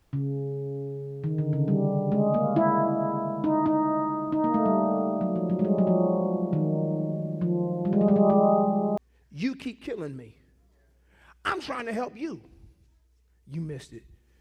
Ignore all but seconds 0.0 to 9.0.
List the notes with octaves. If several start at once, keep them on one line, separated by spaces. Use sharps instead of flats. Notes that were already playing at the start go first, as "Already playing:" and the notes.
C#3
D#3
D3
C#3
G3
G#3
A#3
E4
D#4
D#4
D#4
A#3
A3
G3
F#3
F3
F#3
G#3
G3
F#3
F3
D#3
F3
G3
G#3
G3
G#3
G3
G#3